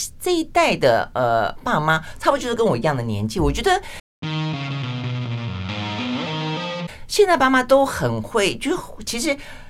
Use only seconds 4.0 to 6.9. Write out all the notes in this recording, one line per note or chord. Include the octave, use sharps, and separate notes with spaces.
D#3
C#3
C#3
B2
B2
A#2
F#2
G#2
B2
F3
D#3
F3